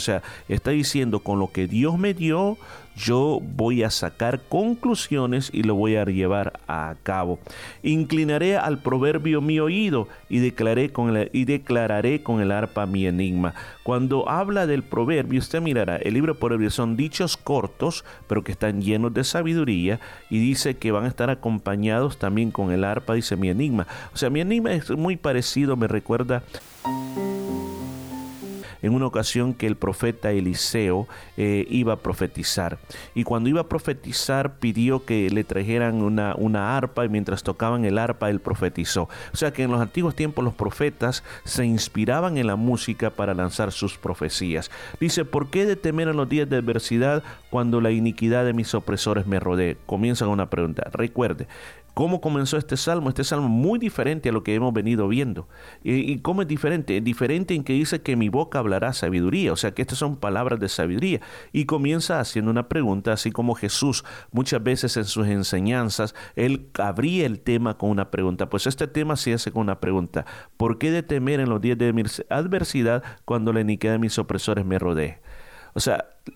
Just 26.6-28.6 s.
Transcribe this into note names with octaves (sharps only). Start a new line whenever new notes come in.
C3 A#5
G3
F2
C3
C3 A5
G3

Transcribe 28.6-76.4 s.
en una ocasión que el profeta Eliseo eh, iba a profetizar. Y cuando iba a profetizar pidió que le trajeran una, una arpa y mientras tocaban el arpa él profetizó. O sea que en los antiguos tiempos los profetas se inspiraban en la música para lanzar sus profecías. Dice, ¿por qué de temer en los días de adversidad cuando la iniquidad de mis opresores me rodee? Comienza con una pregunta. Recuerde, ¿Cómo comenzó este salmo? Este salmo muy diferente a lo que hemos venido viendo. ¿Y, cómo es diferente? Es diferente en que dice que mi boca hablará sabiduría, o sea que estas son palabras de sabiduría. Y comienza haciendo una pregunta, así como Jesús muchas veces en sus enseñanzas, él abría el tema con una pregunta. Pues este tema se hace con una pregunta. ¿Por qué de temer en los días de mi adversidad cuando la iniquidad de mis opresores me rodee? O sea,